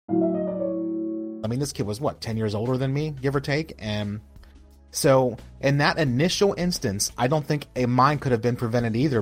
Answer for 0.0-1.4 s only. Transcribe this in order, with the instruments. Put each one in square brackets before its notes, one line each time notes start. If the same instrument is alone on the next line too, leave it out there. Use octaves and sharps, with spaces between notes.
[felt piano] A2 F#3 F5
E5
D#5
D5
C#5